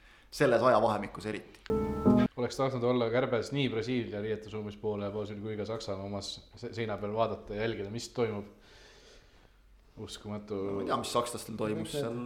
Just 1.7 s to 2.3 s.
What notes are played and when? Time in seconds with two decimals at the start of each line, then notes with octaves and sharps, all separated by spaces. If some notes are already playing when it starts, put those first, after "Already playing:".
Already playing: D2 C3 G#3 A4
2.06 B2 G#3